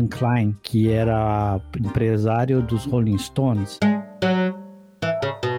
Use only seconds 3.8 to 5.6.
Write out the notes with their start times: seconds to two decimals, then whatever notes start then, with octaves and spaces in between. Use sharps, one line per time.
3.82 G#3
4.22 F#3
5.02 E3
5.22 C#3
5.43 B2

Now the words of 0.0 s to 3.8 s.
Klein, que era empresário dos Rolling Stones.